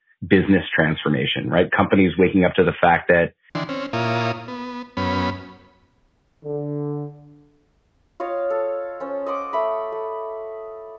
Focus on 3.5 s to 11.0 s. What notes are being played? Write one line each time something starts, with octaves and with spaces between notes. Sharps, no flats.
D#3 E3 D4 C6
C4 C#4
A#2 E4 F4 A#4 C#5 D#6
B3
F#2 B3 C#4 B5
D3
F4 C#5 D#5 F5
A4
C#4 C5
D#5 F#5 C6 D6
A3 B5
A3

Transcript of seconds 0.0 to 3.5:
business transformation, right? Companies waking up to the fact that